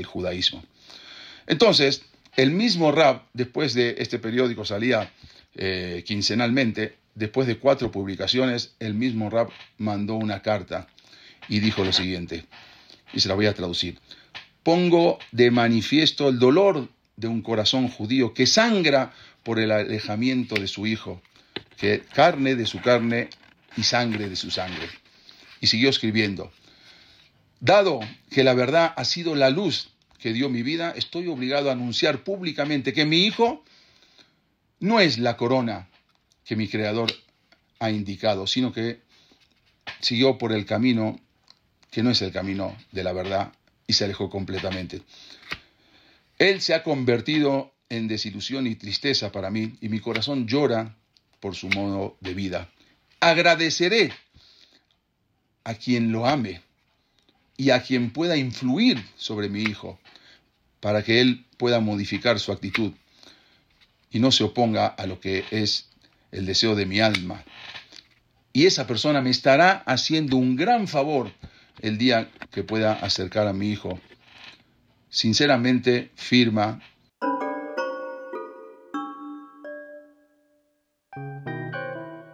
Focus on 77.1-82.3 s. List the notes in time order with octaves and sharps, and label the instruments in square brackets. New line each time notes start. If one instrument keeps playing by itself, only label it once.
[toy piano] C#4 D4 A#4 C5 C#5 B5
A4 D5 G5 D6
F4 C5 A#5 C#6
F4 A4
D4 C#6 E6
D5
[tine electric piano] C#3 G5
B2 D#3 E4 G5 G6 A#6
C5 C#5 G5 C#6 F#6 G6
E4